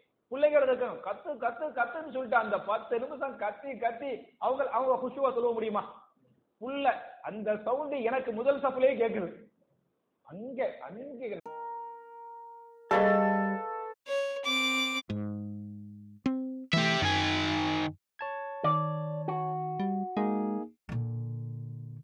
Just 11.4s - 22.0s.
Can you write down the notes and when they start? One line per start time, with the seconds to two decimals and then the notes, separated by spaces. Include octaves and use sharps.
11.46 A#4
12.91 G3 G#4 A4 B4 D#5 F5 A5 C#6
14.07 C#5
14.45 C4 D6
15.10 G#2
16.26 C4
16.73 E3 A3 G4 E5
17.02 F#2 D#3 G#5
18.19 C#5 A5 G#6
18.64 D#3 D5
19.28 F#4
19.80 G3
20.17 G#3 A#3 D#4 G#4
20.89 A#2 D3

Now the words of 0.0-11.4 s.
பிள்ளைகள் இருக்கும் கத்து கத்து கத்துன்னு சொல்லிட்டு அந்த பத்து நிமிஷம் கத்தி கத்தி அவங்க அவங்க குஷுவா சொல்ல முடியுமா? புள்ள அந்த சவுண்டு எனக்கு முதல் சஃப்லயே கேக்குது. அங்க அங்க